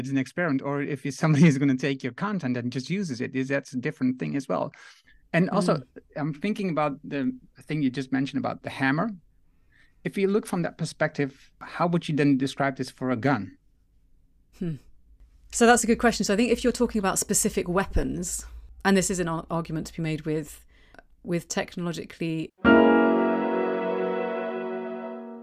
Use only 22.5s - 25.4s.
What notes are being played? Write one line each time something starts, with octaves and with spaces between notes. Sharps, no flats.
F#3 G#3 A#3 C#4 E4 B4 E5 F6